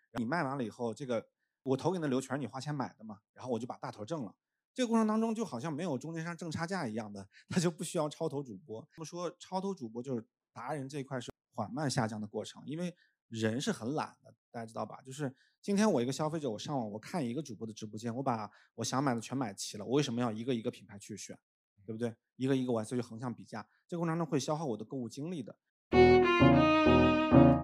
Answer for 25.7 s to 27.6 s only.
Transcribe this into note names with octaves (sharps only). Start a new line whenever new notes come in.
E1 F#4
F4
E2 C#3
D#4
E1
E2 C#3